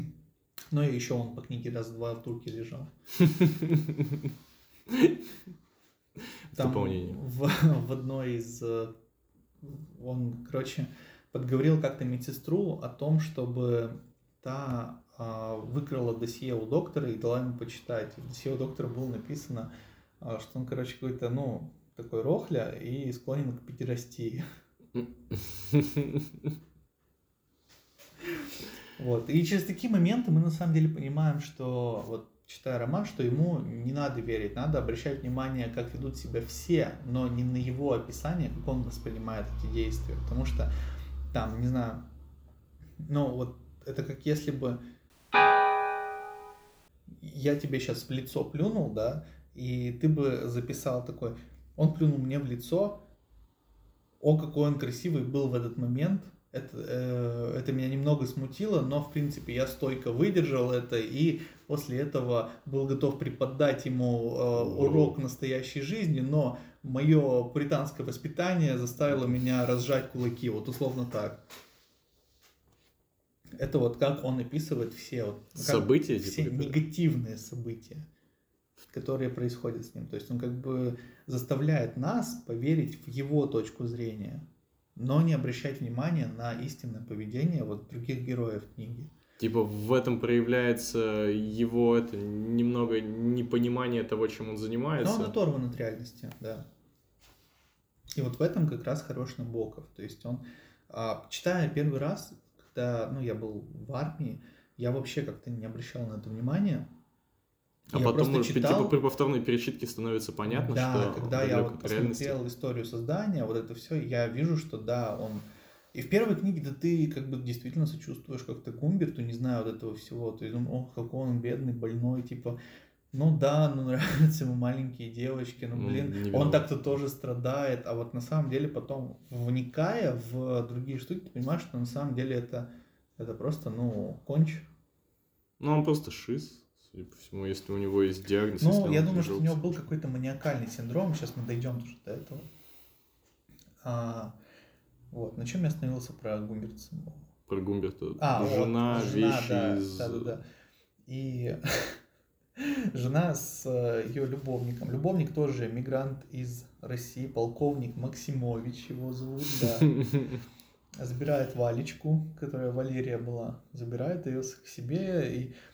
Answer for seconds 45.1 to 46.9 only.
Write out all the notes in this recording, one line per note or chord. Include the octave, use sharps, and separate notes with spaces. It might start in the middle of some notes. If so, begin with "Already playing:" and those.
G#4 B4 D5 D#5 G5 G#5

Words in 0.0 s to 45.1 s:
Ну и еще он по книге раз-два в турке лежал. Там в, в одной из... э, Он, короче, подговорил как-то медсестру о том, чтобы та а, выкрала досье у доктора и дала ему почитать. В досье у доктора было написано, а, что он, короче, какой-то, ну, такой рохля и склонен к педерастии. Вот. И через такие моменты мы на самом деле понимаем, что вот читая роман, что ему не надо верить, надо обращать внимание, как ведут себя все, но не на его описание, как он воспринимает эти действия. Потому что там, не знаю, ну вот это как если бы